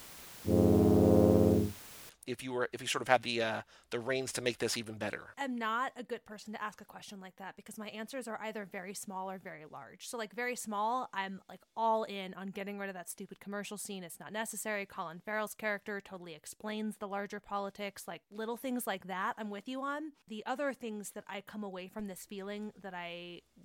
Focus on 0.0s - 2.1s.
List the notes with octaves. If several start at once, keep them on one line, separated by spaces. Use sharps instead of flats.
F2 G#2